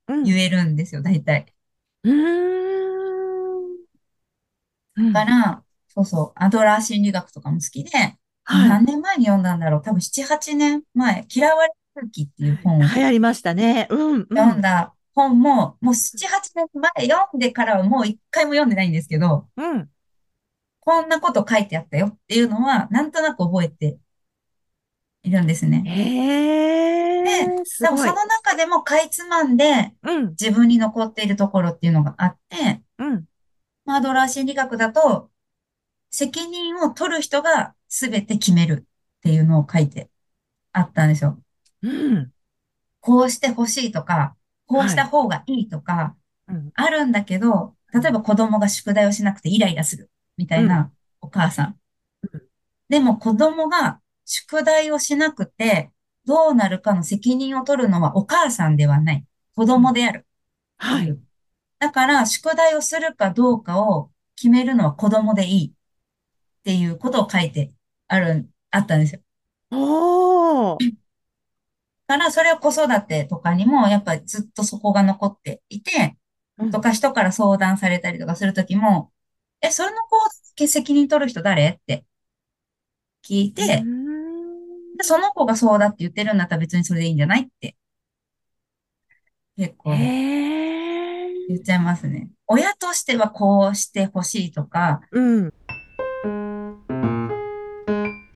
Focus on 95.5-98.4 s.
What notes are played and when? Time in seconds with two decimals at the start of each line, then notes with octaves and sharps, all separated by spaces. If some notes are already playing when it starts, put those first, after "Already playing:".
95.69 E7
95.99 C5
96.24 G#3
96.89 C3
97.03 A#2
97.29 G#4
97.88 G#3
98.05 D7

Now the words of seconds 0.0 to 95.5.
言えるんですよ、大体。うーん。うん。だから、そうそう、アドラー心理学とかも好きで、はい。何年前に読んだんだろう多分7、8年前、嫌われる空気っていう本を流行りましたね。うん、うん。読んだ本も、もう7、8年前読んでからはもう一回も読んでないんですけど、うん。こんなこと書いてあったよっていうのは、なんとなく覚えているんですね。へで。でもその中でもかいつまんでうん。自分に残っているところっていうのがあって、アドラー心理学だと、責任を取る人が全て決めるっていうのを書いてあったんですよ。うん。こうしてほしいとか、こうしたはい。方がいいとか、うん。あるんだけど、例えば子供が宿題をしなくてイライラするみたいなお母さん。うんでも子供が宿題をしなくてどうなるかの責任を取るのはお母さんではない。子供である。はい。だから宿題をするかどうかを決めるのは子供でいいっていうことを書いてある、あったんですよ。おー。だからそれを子育てとかにもやっぱりずっとそこが残っていて、うんとか人から相談されたりとかするときも、え、それの子、責任取る人誰？って聞いうて、その子がそうだって言ってるんだったら別にそれでいいんじゃないって、結構。言っちゃいますね。親としてはこうしてほしいとか、うん。